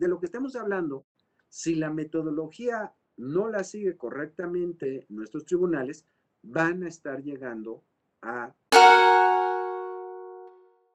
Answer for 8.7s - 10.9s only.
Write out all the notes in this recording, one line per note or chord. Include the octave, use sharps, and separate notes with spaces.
F#4 A#4 F#5 G#5